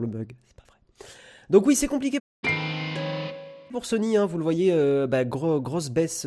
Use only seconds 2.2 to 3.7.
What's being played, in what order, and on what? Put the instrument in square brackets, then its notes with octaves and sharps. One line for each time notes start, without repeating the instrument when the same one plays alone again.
[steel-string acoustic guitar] D#3 F3 [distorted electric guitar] C4 B4 [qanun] A4 [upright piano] C7 D7
[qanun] C#5